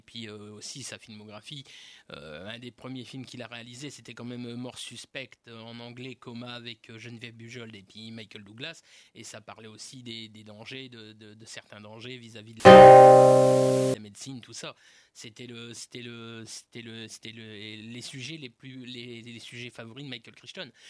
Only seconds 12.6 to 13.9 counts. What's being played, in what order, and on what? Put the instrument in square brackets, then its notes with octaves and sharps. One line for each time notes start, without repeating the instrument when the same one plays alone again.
[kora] C3 G3 D#4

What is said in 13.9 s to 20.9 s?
la médecine, tout ça. C'était le, c'était le c'était les sujets favoris de Michael Crichton.